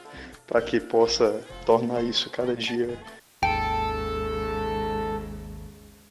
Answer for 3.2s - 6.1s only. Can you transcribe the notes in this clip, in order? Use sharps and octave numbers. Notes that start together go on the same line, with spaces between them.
G#1 D#2 G#2 C#3 A4 G5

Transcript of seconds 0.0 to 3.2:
para que possa tornar isso cada dia